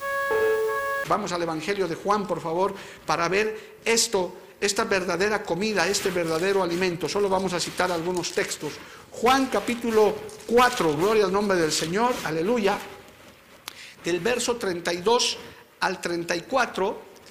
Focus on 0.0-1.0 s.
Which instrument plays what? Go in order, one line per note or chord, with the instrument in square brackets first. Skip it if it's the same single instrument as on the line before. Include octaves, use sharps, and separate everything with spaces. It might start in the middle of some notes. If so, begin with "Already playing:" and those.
Already playing: [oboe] C#5
[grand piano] A4
[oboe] C#5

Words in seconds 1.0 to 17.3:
Vamos al Evangelio de Juan, por favor, para ver esto esta verdadera comida, este verdadero alimento. Solo vamos a citar algunos textos. Juan capítulo 4, gloria al nombre del Señor, aleluya. Del verso 32 al 34,